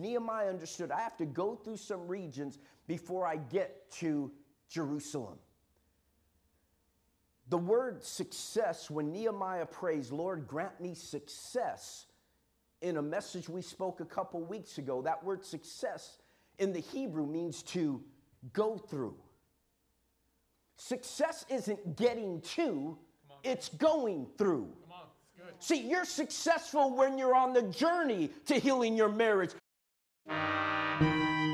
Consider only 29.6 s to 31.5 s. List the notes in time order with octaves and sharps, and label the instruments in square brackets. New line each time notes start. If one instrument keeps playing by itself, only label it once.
[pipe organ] G2 D#3
[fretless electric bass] D#3 [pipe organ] G5 B5